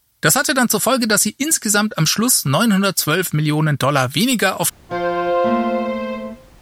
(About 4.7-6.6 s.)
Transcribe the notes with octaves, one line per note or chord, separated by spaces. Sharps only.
F3 F4 C5
A3 A#3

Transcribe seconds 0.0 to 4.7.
Das hatte dann zur Folge, dass sie insgesamt am Schluss 912 Millionen Dollar weniger auf